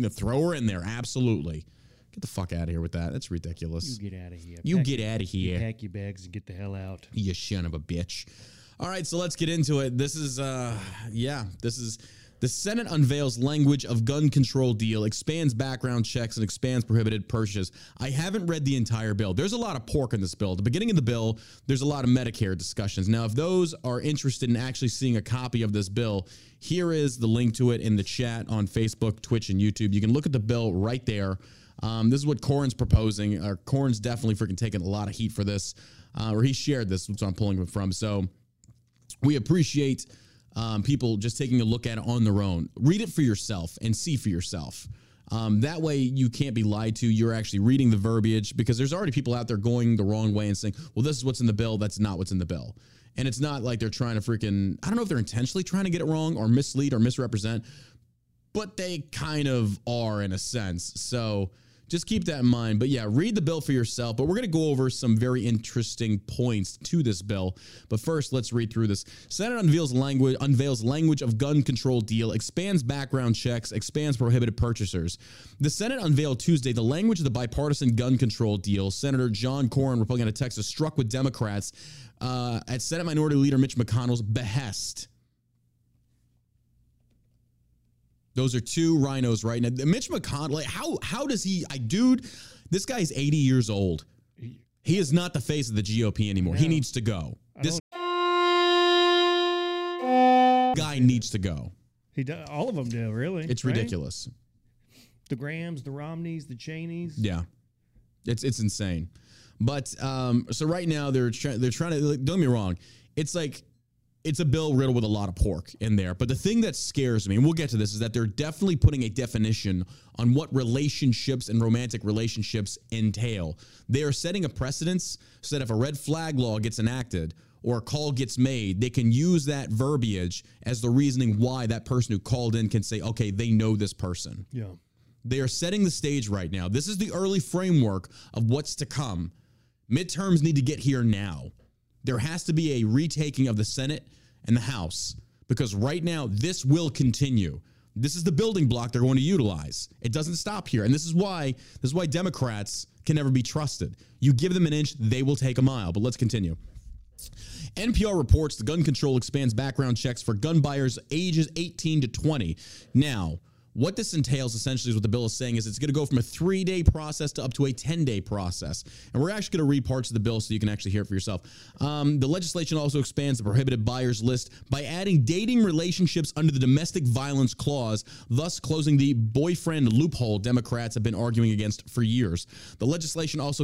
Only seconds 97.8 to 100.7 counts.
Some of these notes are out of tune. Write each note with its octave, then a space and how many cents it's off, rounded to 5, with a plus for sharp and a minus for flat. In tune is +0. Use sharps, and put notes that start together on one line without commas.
F4 +10
B3 +45